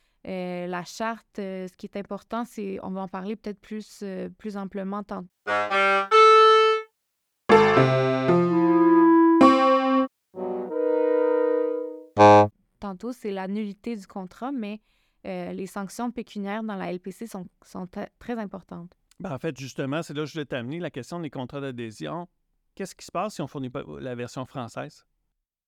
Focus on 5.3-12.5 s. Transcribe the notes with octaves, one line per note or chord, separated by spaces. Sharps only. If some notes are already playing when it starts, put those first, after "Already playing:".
G#2
G3
A4
G#1 A4
C3
F3
E4
C4 C#6
G2 B2 F#3
D#4 A#4 B4
G#2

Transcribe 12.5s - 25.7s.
tantôt, c'est la nullité du contrat, mais les sanctions pécuniaires dans la LPC sont, sont très importantes. Ben, en fait, justement, c'est là que je voulais t'amener la question des contrats d'adhésion. Qu'est-ce qui se passe si on ne fournit pas la version française?